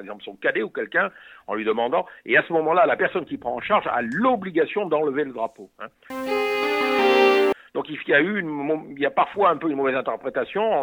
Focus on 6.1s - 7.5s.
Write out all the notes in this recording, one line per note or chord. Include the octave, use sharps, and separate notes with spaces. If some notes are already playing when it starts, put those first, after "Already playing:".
Already playing: C4
G#4
D4
C4
A#3 G4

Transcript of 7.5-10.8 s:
Donc il y a eu, une, il y a parfois un peu une mauvaise interprétation.